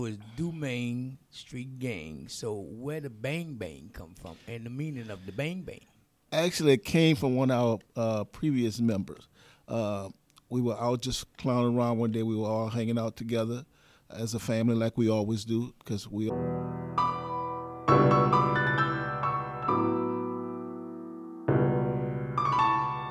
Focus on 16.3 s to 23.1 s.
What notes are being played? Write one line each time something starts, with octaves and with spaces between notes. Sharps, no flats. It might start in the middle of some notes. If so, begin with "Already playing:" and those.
Already playing: E2 B2 G3
B5 D6
C#2 B2 G3 D4 C#6 E6
C#6 E6
B5 D6
F#6 A6
A6
E6 G6
C#6 E6
E6
A2 F#3 B3 E4 B5 D6
C#2 B2 G3
D6
C#6
B5
A5 C#6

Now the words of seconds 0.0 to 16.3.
it's Dumaine Street Gang. So where the Bang Bang come from and the meaning of the Bang Bang? Actually, it came from one of our uh, previous members. Uh, we were out just clowning around one day. We were all hanging out together as a family, like we always do, because we